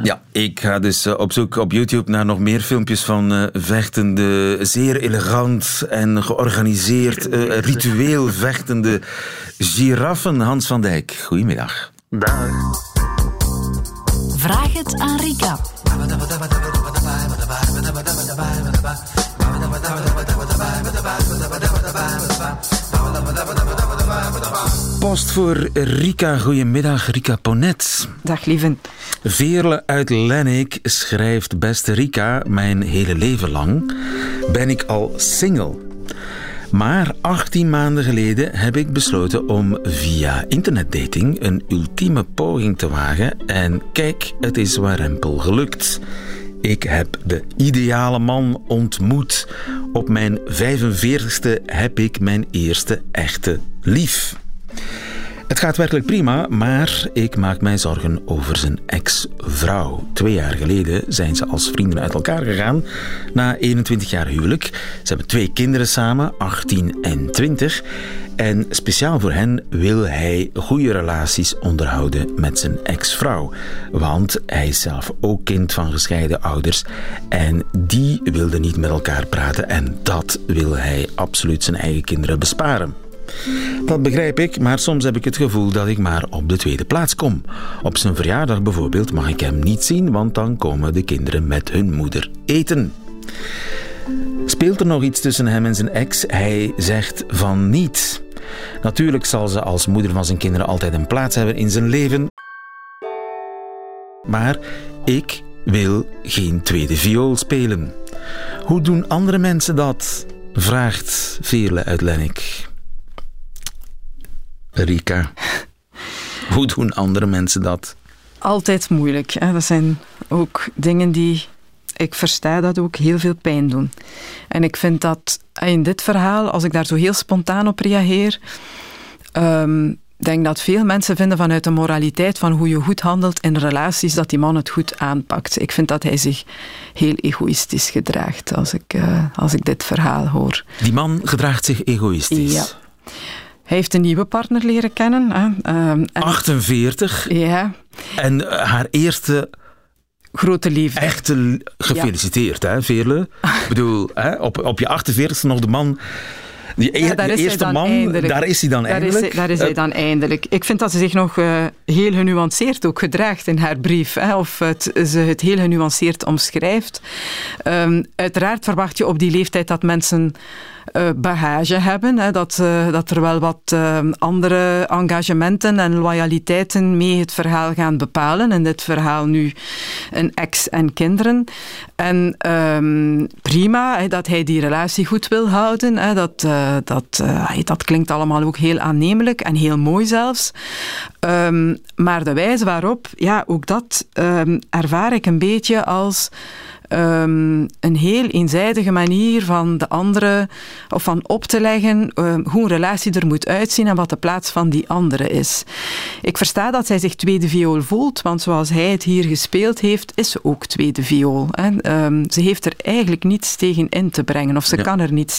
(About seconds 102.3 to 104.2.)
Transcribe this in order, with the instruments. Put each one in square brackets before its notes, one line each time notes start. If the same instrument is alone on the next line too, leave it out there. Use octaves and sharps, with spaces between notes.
[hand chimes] C#6 G6
G4 A4 E5 F#5 A5